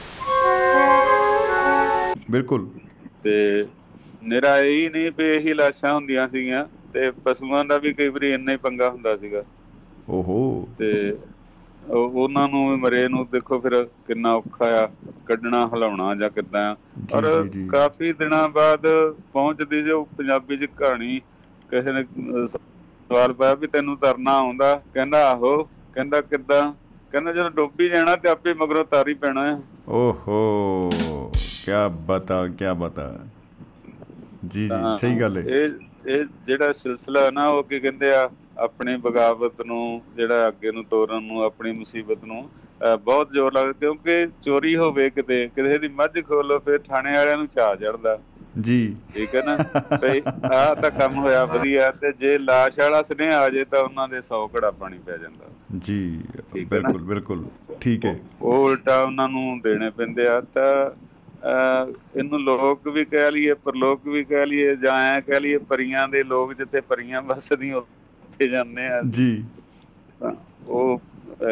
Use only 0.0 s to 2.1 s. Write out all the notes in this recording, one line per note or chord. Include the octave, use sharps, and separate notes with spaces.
C6
C5 C#6
F#4
C5
C#4 C6
C#6
C5 C6
G#4
C#5
A4
F#4
G#5
C#4 A5
A4
F#4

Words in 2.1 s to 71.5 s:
ਬਿਲਕੁਲ। ਤੇ ਨਿਰਾ ਇਹ ਹੀ ਨਹੀਂ ਵੀ ਇਹੀ ਲਾਸ਼ਾਂ ਹੁੰਦੀਆਂ ਸੀਗੀਆਂ ਤੇ ਪਸ਼ੂਆਂ ਦਾ ਵੀ ਕਈ ਵਾਰੀ ਇੰਨਾ ਹੀ ਪੰਗਾ ਹੁੰਦਾ ਸੀਗਾ। ਓਹੋ। ਤੇ ਉਹਨਾਂ ਨੂੰ ਮਰੇ ਨੂੰ ਦੇਖੋ ਫਿਰ ਕਿੰਨਾ ਔਖਾ ਆ ਕੱਢਣਾ ਹਿਲਾਉਣਾ ਜਾਂ ਕਿੱਦਾਂ। ਔਰ। ਕਾਫੀ ਦਿਨਾਂ ਬਾਅਦ ਪਹੁੰਚਦੀ ਜੋ ਪੰਜਾਬੀ ਚ ਕਹਾਣੀ ਕਿਸੇ ਨੇ ਸਵਾਲ ਪਾਇਆ ਵੀ ਤੈਨੂੰ ਤਰਨਾ ਆਉਂਦਾ ਕਹਿੰਦਾ ਆਹੋ ਕਹਿੰਦਾ ਕਿੱਦਾਂ? ਕਹਿੰਦਾ ਜਦੋਂ ਡੁੱਬੀ ਜਾਣਾ ਤੇ ਆਪੇ ਮਗਰੋਂ ਤਾਰੀ ਪੈਣਾ ਹੈ ਓਹੋ ਕੀ ਬਤਾ ਕੀ ਬਤਾ। ਜੀ ਜੀ ਸਹੀ ਗੱਲ ਹੈ ਇਹ ਇਹ ਜਿਹੜਾ ਸਿਲਸਿਲਾ ਨਾ ਉਹ ਕੀ ਕਹਿੰਦੇ ਆ? ਆਪਣੀ ਬਗਾਵਤ ਨੂੰ ਜਿਹੜਾ ਅੱਗੇ ਨੂੰ ਤੋਰਨ ਨੂੰ ਆਪਣੀ ਮੁਸੀਬਤ ਨੂੰ ਬਹੁਤ ਜ਼ੋਰ ਲੱਗਦਾ ਕਿਉਂਕਿ ਚੋਰੀ ਹੋਵੇ ਕਿਤੇ ਕਿਸੇ ਦੀ ਮੱਝ ਖੋਲੋ ਫਿਰ ਥਾਣੇ ਵਾਲਿਆਂ ਨੂੰ ਚਾਹ ਚੜਦਾ ਜੀ। ਠੀਕ ਹੈ ਨਾ? ਭਈ ਆਹ ਤਾਂ ਕੰਮ ਹੋਇਆ ਵਧੀਆ ਤੇ ਜੇ ਲਾਸ਼ ਵਾਲਾ ਸੁਨੇਹਾ ਆ ਜੇ ਤਾਂ ਉਹਨਾਂ ਦੇ 100 ਘੜਾ ਪਾਣੀ ਪੈ ਜਾਂਦਾ। ਜੀ? ਬਿਲਕੁਲ ਬਿਲਕੁਲ। ਠੀਕ ਹੈ। ਉਹ ਉਲਟਾ ਉਹਨਾਂ ਨੂੰ ਦੇਣੇ ਪੈਂਦੇ ਆ ਤਾਂ ਇਹਨੂੰ ਲੋਕ ਵੀ ਕਹਿ ਲਈਏ ਪਰਲੋਕ ਵੀ ਕਹਿ ਲਈਏ ਜਾਂ ਐ ਕਹਿ ਲਈਏ ਪਰੀਆਂ ਦੇ ਲੋਕ ਜਿੱਥੇ ਪਰੀਆਂ ਵੱਸਦੀਆਂ ਉੱਥੇ ਜਾਂਦੇ ਆ। ਜੀ। ਉਹ